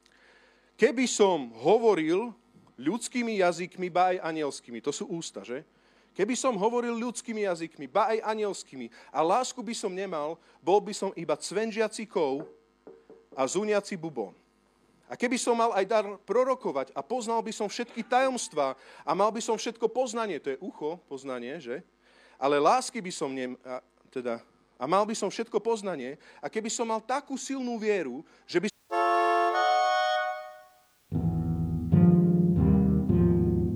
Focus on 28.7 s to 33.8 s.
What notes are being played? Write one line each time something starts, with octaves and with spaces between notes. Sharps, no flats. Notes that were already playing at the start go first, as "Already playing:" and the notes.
F4 A4 C#5
D#5 F#5 C#6
G#1 E2
G2 D#3 F3 G#3
D#2 C3 G3
D#2 G#2 B2 F3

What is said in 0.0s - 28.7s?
Keby som hovoril ľudskými jazykmi, ba aj anielskými, to sú ústa, že? Keby som hovoril ľudskými jazykmi, ba aj anielskými, a lásku by som nemal, bol by som iba cvenžiaci kov a zuniaci bubon. A keby som mal aj dar prorokovať a poznal by som všetky tajomstvá a mal by som všetko poznanie, to je ucho, poznanie, že? Ale lásky by som nem, a, teda, a mal by som všetko poznanie a keby som mal takú silnú vieru, že by